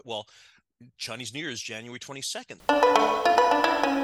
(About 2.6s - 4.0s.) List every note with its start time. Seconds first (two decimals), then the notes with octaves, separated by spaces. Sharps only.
2.69 D4
2.83 B4
2.96 A3
3.25 F4
3.38 B4
3.51 D4
3.64 E4
3.83 C#4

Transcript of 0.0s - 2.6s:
Well, Chinese New Year is January 22nd.